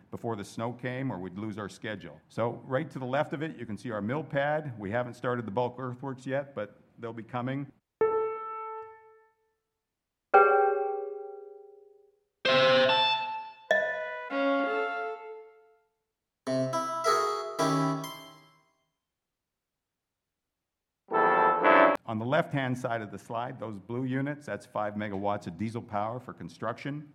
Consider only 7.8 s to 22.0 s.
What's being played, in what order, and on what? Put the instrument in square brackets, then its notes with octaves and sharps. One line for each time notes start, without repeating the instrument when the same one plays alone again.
[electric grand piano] A4
[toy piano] G4 G#4 B4 C#5 G5
[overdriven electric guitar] C5 E5
A5
[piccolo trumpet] B4 [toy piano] D#5
[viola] C#4 [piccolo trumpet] F5
[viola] A4
[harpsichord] C3
E4
F#4 G#4 A#4 E5
D#3 C#4 E4 G4
C6
[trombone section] A#1 E2 G3 A4
C2 F#2 F3 D4 E4